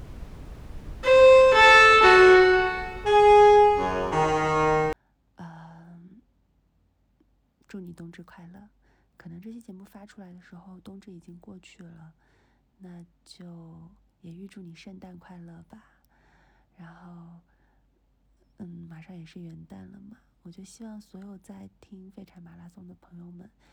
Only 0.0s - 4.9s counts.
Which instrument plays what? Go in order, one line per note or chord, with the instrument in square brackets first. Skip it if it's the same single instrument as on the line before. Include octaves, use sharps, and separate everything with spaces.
[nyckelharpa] C5
A4
F#4
[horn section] G#4
F#2
D#3